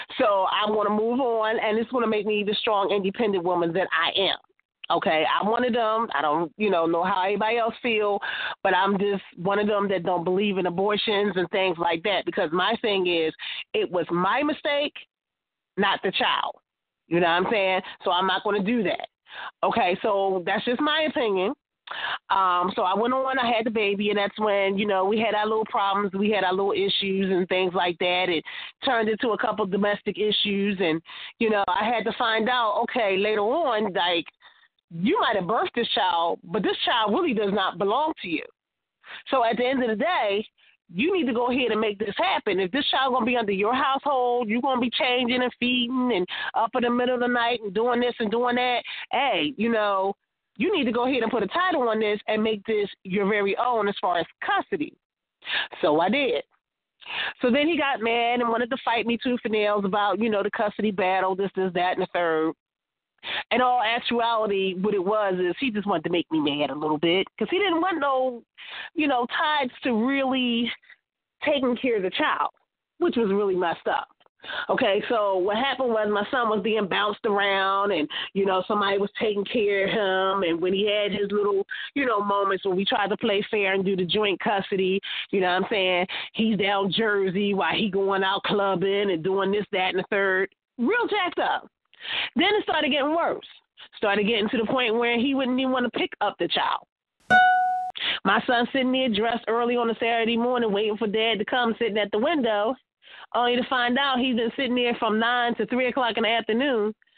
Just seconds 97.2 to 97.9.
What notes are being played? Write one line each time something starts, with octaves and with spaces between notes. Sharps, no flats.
F#5